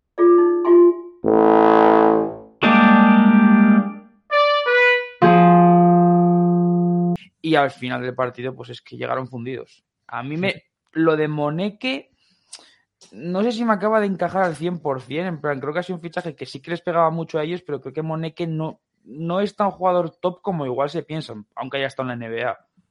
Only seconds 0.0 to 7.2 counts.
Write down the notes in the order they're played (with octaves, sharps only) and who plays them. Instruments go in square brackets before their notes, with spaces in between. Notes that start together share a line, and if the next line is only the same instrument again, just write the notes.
[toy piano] F4 G#4 D5
D#4
F4 G4 E5 G#5 C6
[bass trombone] A1
[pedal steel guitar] G3 G#3 A#3 D4 G4
[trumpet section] D5
B4
[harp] F3 G#4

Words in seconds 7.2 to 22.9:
Y al final del partido, pues es que llegaron fundidos. A mí me, lo de Moneque, no sé si me acaba de encajar al 100%, en plan, creo que ha sido un fichaje que sí que les pegaba mucho a ellos, pero creo que Moneque no, no es tan jugador top como igual se piensan, aunque haya estado en la NBA.